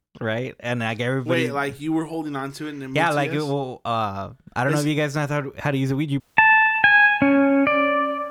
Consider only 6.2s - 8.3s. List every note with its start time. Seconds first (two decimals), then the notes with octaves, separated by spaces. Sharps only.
6.38 A5
6.84 G#5
7.22 C#4
7.67 D5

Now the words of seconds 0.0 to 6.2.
right? And like everybody, Wait, like you were holding on to it and it yeah, like it will. Uh, I don't know if you guys know how to, how to use a Ouija